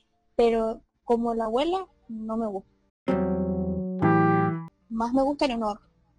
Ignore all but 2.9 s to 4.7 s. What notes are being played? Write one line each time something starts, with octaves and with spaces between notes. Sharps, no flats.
E2 F#3 G3 C4
A2 E3 G4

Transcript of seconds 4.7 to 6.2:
Más me gusta Leonor.